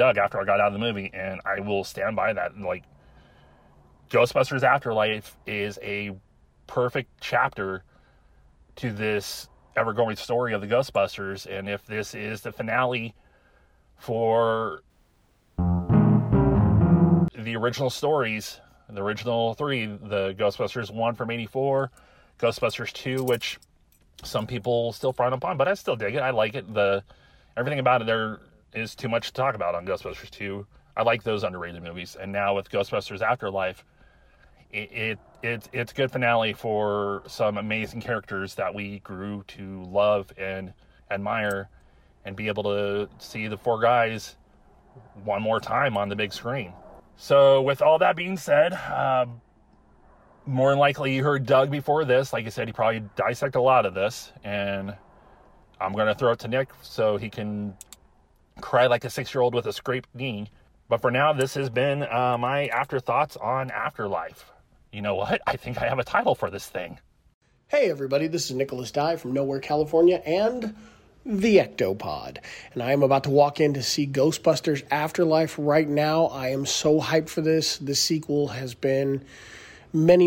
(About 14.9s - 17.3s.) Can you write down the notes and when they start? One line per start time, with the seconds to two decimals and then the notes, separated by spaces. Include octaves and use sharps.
15.59 F2
15.89 A#2 D#3 G#3
16.31 B1 C#3 F#3 G3
16.55 D1 A1 E2 G#2
16.81 F#2 E3 F3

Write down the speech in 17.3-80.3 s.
the original stories, the original three, the Ghostbusters 1 from 84, Ghostbusters 2, which some people still frown upon, but I still dig it. I like it. The everything about it there is too much to talk about on Ghostbusters 2. I like those underrated movies. And now with Ghostbusters Afterlife, it, it it's it's good finale for some amazing characters that we grew to love and admire and be able to see the four guys one more time on the big screen. So, with all that being said, um, more than likely you heard Doug before this. Like I said, he probably dissected a lot of this, and I'm going to throw it to Nick so he can cry like a six year old with a scraped knee. But for now, this has been uh, my afterthoughts on Afterlife. You know what? I think I have a title for this thing. Hey, everybody, this is Nicholas Dye from Nowhere, California, and the Ectopod. And I am about to walk in to see Ghostbusters Afterlife right now. I am so hyped for this. The sequel has been many,